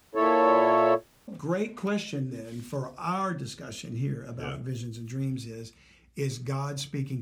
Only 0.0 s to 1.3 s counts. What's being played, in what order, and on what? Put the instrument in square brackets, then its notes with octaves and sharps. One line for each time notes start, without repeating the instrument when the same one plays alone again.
[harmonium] A#2 E4 A4 C#5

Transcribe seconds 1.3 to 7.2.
great question then for our discussion here about Yeah. visions and dreams is Is God speaking